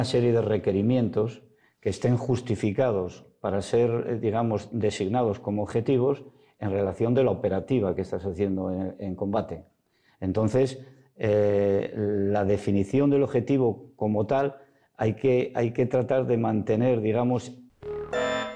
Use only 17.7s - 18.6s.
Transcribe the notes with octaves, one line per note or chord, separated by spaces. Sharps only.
D#1 G#4
A2 C4 B4 D#5 E5 A6